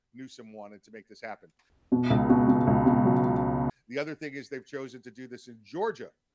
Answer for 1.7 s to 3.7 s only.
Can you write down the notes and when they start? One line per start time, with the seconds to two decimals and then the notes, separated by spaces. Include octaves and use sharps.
1.92 B2
2.10 C#2
2.30 B2
2.48 B2
2.67 C#2
2.86 B2
3.05 F#3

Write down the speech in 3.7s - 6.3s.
The other thing is they've chosen to do this in Georgia,